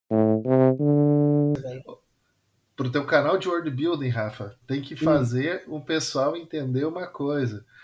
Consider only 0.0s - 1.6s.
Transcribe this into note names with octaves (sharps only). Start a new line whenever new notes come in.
A2
C3
D3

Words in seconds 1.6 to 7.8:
Porrada, pro teu canal de world building, Rafa, tem que fazer hum. o pessoal entender uma coisa